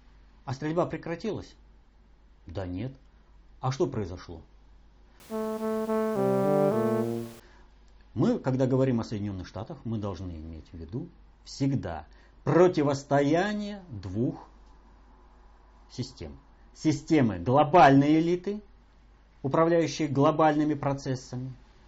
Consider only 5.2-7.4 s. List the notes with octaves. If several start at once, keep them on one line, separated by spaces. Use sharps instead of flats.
A3
A3
A3
C3 G3
D3
A#2 A3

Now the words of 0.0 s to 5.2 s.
А стрельба прекратилась? Да нет. А что произошло?